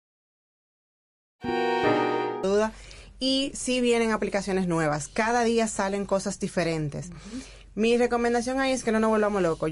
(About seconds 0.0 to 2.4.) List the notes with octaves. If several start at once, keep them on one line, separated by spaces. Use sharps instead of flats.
B3 F4 F#4 A#4 G5
B2 D4 D#4 G#4